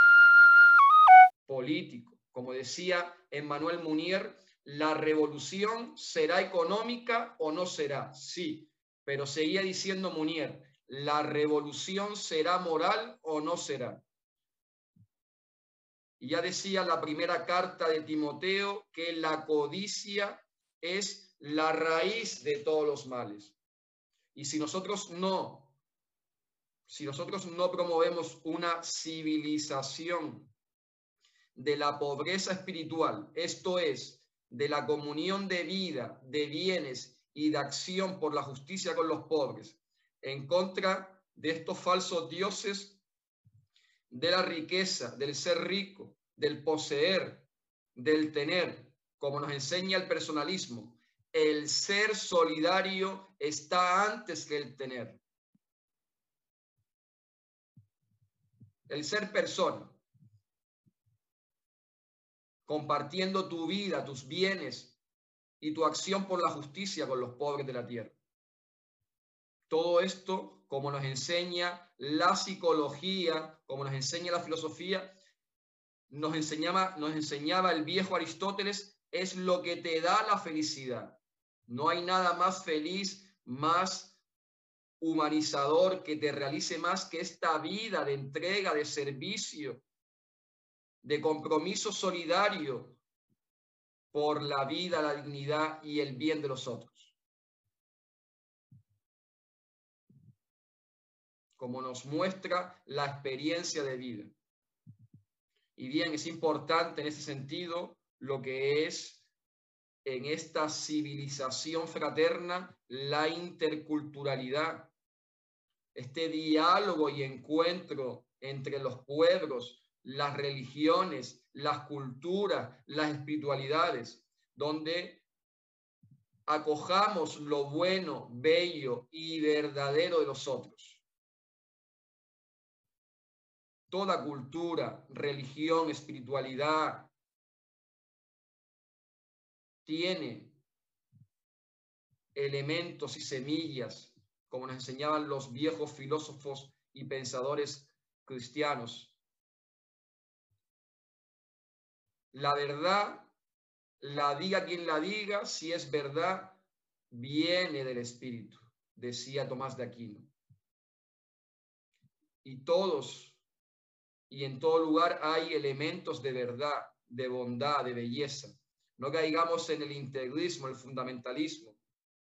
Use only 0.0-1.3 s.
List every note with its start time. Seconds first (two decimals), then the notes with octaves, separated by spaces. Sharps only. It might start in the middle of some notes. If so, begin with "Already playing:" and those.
Already playing: F6
0.79 C#6
0.90 D#6
1.08 F#5